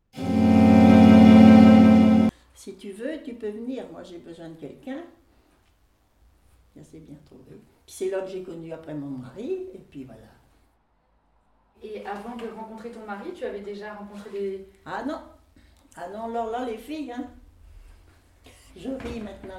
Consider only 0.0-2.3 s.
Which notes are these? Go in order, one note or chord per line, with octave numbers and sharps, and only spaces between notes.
F#2 A2 C4